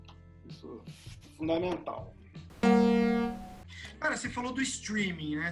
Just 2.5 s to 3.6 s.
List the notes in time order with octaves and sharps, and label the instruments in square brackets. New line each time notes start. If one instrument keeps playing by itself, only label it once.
[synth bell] G3 F#5 [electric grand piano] A#3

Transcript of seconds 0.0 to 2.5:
isso é fundamental.